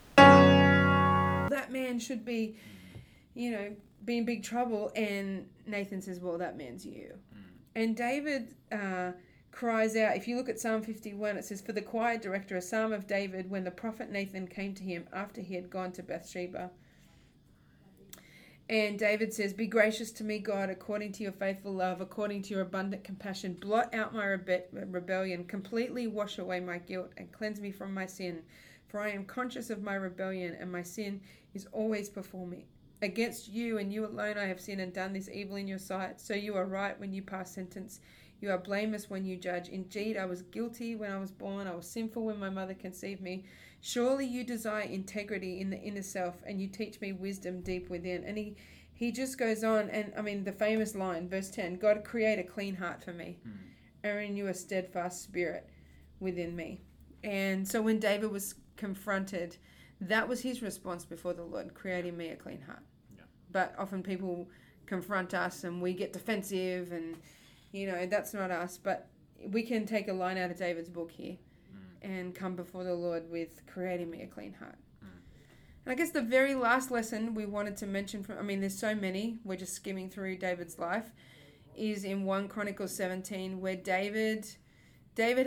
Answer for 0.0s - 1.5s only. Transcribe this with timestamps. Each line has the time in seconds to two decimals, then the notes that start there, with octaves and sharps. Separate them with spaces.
0.18 F#2 D3 F#3 B3 C#4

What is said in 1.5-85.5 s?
that man should be, you know, be in big trouble. And Nathan says, Well, that man's you. And David uh, cries out. If you look at Psalm 51, it says, For the choir director, a psalm of David, when the prophet Nathan came to him after he had gone to Bathsheba. And David says, Be gracious to me, God, according to your faithful love, according to your abundant compassion. Blot out my rebe- rebellion, completely wash away my guilt, and cleanse me from my sin. For I am conscious of my rebellion, and my sin is always before me. Against you and you alone I have sinned and done this evil in your sight. So you are right when you pass sentence. You are blameless when you judge. Indeed, I was guilty when I was born. I was sinful when my mother conceived me. Surely you desire integrity in the inner self, and you teach me wisdom deep within. And he, he just goes on, and I mean, the famous line, verse 10 God, create a clean heart for me, Mm. and renew a steadfast spirit within me. And so when David was confronted, that was his response before the Lord, creating me a clean heart. But often people confront us and we get defensive and you know, that's not us, but we can take a line out of David's book here Mm. and come before the Lord with creating me a clean heart. Mm. And I guess the very last lesson we wanted to mention from I mean there's so many, we're just skimming through David's life, is in 1 Chronicles 17 where David David